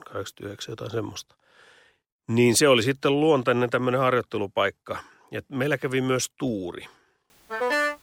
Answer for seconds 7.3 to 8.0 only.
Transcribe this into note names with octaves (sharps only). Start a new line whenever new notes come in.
A3
B3
D4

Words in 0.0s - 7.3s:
89, jotain semmoista. Niin se oli sitten luontainen tämmöinen harjoittelupaikka. Ja meillä kävi myös tuuri.